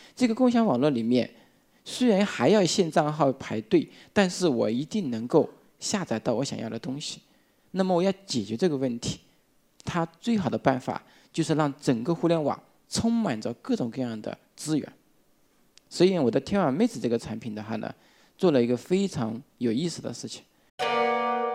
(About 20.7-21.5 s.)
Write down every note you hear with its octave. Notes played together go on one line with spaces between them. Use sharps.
A#3 B4 D5 F#5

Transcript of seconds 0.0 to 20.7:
这个共享网络里面，虽然还要限账号排队，但是我一定能够下载到我想要的东西。那么我要解决这个问题，它最好的办法就是让整个互联网充满着各种各样的资源。所以我的天网妹子这个产品的话呢，做了一个非常有意思的事情，